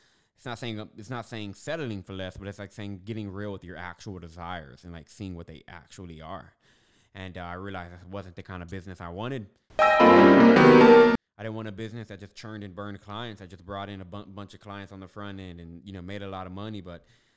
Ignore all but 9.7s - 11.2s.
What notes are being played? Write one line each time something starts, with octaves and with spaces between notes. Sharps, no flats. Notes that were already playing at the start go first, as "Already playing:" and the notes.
D#5 G5 G#5 E6 A#6
G2 A#3 C4 F4 A4 B5
G3 A#3 C#4 D#4 E4
C3 A#3
D#3 F#3 B3 G4
A#3 A#4 A5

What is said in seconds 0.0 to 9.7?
It's not saying it's not saying settling for less, but it's like saying getting real with your actual desires and like seeing what they actually are. And uh, I realized that wasn't the kind of business I wanted